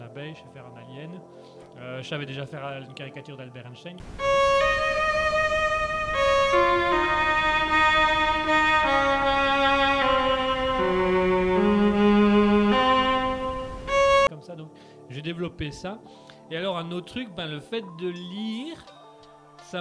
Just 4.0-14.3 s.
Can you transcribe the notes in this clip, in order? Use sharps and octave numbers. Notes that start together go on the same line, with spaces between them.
C#5
D#5
C#5
F4
D#4
D#4
D#4
C#4
C#4
C4
F#3
G#3
G#3
C4
C#5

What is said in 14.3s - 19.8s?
comme ça, donc j'ai développé ça. Et alors, un autre truc, ben, le fait de lire, ça